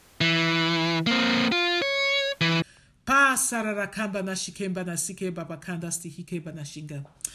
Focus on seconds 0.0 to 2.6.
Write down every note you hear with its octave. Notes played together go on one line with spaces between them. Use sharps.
E3
A#3 C4
F4
C#5
E3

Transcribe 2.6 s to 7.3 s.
Pa sararakamba nashikemba nasike baba kanda stihike banashinga.